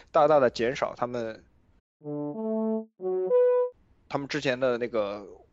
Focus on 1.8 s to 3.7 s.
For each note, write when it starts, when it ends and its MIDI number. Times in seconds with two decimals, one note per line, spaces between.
2.04 2.28 50
2.33 2.76 57
3.00 3.27 54
3.30 3.63 71